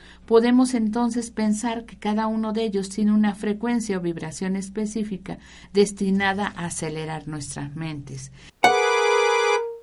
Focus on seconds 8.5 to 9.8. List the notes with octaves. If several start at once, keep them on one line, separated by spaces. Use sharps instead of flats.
G#4 A#4 B4 F#5 D6